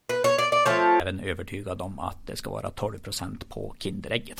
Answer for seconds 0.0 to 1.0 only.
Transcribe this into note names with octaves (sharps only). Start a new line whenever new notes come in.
B4
C#5
D5
D5
F3 A3 C4 C#5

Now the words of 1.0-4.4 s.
även övertygad om att det ska vara 12% på Kinderägget